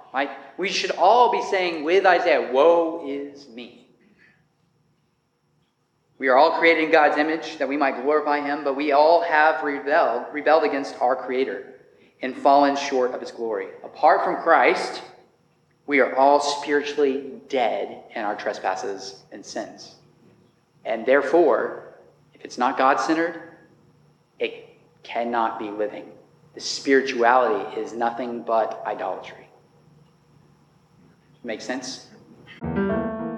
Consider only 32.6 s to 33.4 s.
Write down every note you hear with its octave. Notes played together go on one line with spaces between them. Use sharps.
E2 E3 A#3
G3
E2 E3 A3 A#3
E3 A#3